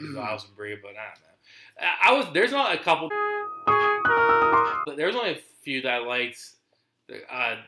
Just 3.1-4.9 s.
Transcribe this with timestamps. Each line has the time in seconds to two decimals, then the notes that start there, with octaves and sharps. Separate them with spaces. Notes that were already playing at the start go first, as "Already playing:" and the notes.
Already playing: G#4 D#6
3.67 G#4 C#6 D#6
4.05 A#4 F#6
4.17 F6
4.29 E6
4.42 D#6
4.52 C6 D6